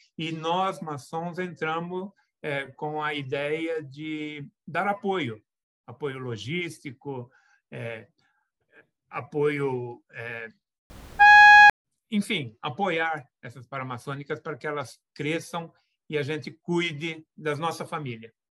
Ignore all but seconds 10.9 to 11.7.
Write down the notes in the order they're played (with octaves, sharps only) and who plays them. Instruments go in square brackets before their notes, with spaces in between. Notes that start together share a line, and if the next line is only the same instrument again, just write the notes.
[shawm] G#5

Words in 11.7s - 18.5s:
enfim, apoiar essas paramaçônicas para que elas cresçam e a gente cuide da nossa família.